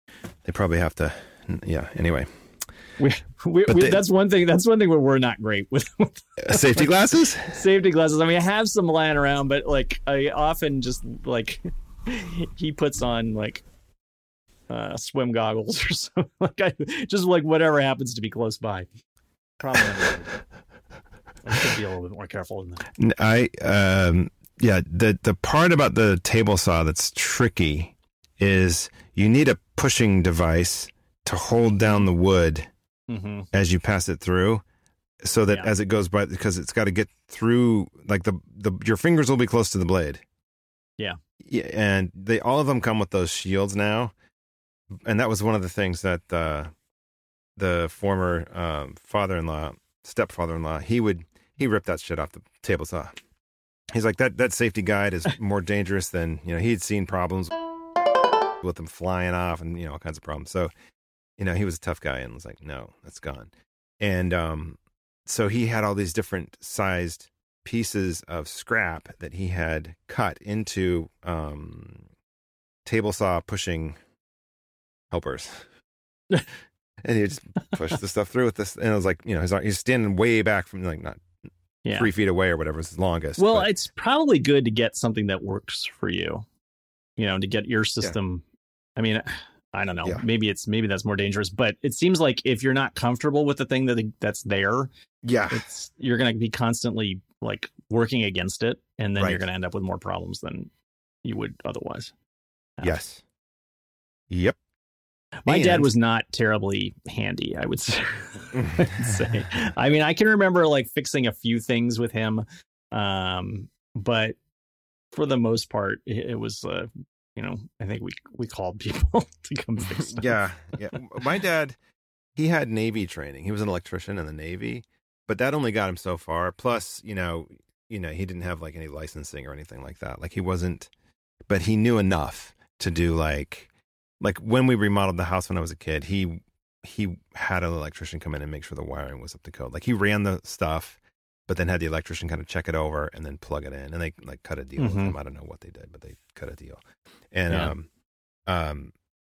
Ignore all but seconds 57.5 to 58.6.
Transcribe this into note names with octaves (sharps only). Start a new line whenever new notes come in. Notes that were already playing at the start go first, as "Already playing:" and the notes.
E4
F4
D5
C5
B4
A4
G4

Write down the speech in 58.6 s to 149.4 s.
with them flying off and you know all kinds of problems. So you know he was a tough guy and was like no that's gone. And um so he had all these different sized pieces of scrap that he had cut into um table saw pushing helpers. And he just pushed the stuff through with this and it was like you know he's, he's standing way back from like not Yeah. three feet away or whatever is longest Well, but- it's probably good to get something that works for you. You know, to get your system. I mean, I don't know. Yeah. Maybe it's maybe that's more dangerous, but it seems like if you're not comfortable with the thing that that's there, yeah it's you're going to be constantly like working against it, and then Right. you're going to end up with more problems than you would otherwise. yes yep My dad was not terribly handy, I would say. I mean, I can remember like fixing a few things with him, um, but for the most part, it, it was, uh, you know, I think we we called people to come fix stuff. yeah yeah my dad he had navy training he was an electrician in the navy but that only got him so far plus you know you know he didn't have like any licensing or anything like that like he wasn't but he knew enough to do like like when we remodeled the house when i was a kid he he had an electrician come in and make sure the wiring was up to code like he ran the stuff but then had the electrician kind of check it over and then plug it in and they like cut a deal with Mhm. him i don't know what they did but they cut a deal and Yeah. um um